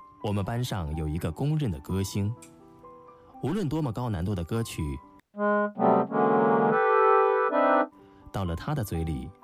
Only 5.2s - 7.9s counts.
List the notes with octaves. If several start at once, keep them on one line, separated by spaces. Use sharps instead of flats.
G#3
C3 F#3 G3 A3 B3 C4
D3 E3 F#3 G#3 A#3 C#4
G4 A4 B4
C4 D4 D#4 B4 D5 E5